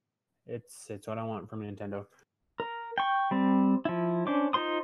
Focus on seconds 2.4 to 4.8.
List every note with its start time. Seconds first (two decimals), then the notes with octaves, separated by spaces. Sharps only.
2.60 A#4
2.98 G5 C#6
3.31 G3 C4
3.85 F3 E4
4.27 C#4 D4 C5 D6
4.53 D#4 F4 C5 C6 D#6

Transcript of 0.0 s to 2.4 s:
It's it's what I want from Nintendo.